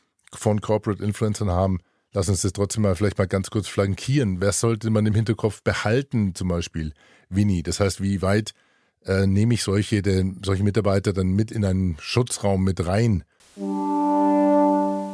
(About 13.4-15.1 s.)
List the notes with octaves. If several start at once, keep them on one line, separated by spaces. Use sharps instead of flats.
G3 D4